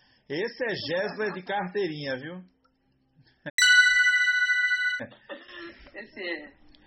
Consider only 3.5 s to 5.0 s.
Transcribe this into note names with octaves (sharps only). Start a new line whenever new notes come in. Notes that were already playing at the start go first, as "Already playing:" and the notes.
F#6 B6